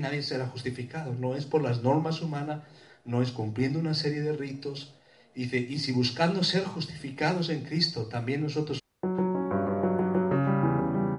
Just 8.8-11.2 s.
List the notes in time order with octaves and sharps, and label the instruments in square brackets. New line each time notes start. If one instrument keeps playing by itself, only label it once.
[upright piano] F#3
F#3
C#4
G2
G2
F#3
F#3
F#3
C#3
G3
E2
C#3
G3